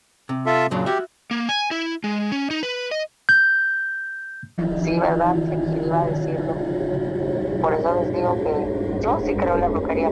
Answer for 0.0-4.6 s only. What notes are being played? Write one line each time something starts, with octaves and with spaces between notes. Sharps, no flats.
C3
F4 A4 E5
F#2 A#2 C#3 F#3 D4
F#4 G4 E5
A#3
G#5
E4
G#3
C#4
D#4
B4
D#5
G6